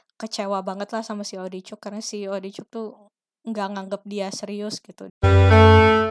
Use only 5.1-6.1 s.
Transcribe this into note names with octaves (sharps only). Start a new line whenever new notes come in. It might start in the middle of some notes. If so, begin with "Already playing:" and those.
F#2 G3 B4
A3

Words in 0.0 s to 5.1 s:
kecewa banget lah sama si Odichuk karena si Odichuk tuh nggak nganggep dia serius gitu.